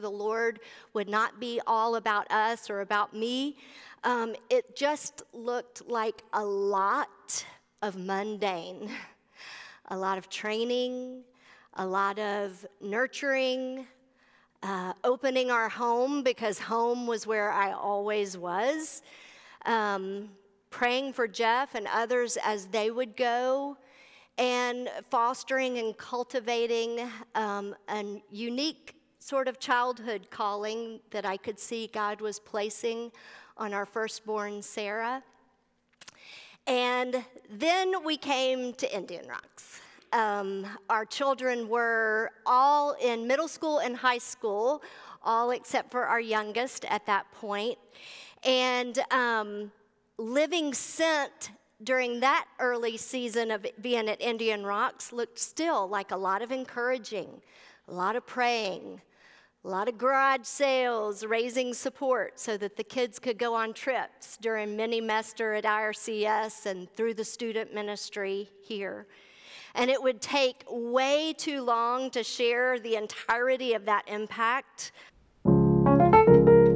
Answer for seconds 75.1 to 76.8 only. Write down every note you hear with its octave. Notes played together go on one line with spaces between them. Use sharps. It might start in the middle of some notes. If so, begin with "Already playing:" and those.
C#2 C#3 F3
C#4
F4
A4
C#2 C#3 F3 A#4
A#4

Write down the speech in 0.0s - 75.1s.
the Lord would not be all about us or about me, um, it just looked like a lot of mundane, a lot of training, a lot of nurturing, uh, opening our home because home was where I always was. Um, praying for Jeff and others as they would go, and fostering and cultivating um, a unique sort of childhood calling that I could see God was placing on our firstborn, Sarah. And then we came to Indian Rocks. Um, our children were all in middle school and high school, all except for our youngest at that point. And um, living sent during that early season of being at Indian Rocks looked still like a lot of encouraging, a lot of praying, a lot of garage sales, raising support so that the kids could go on trips during mini mester at IRCS and through the student ministry here. And it would take way too long to share the entirety of that impact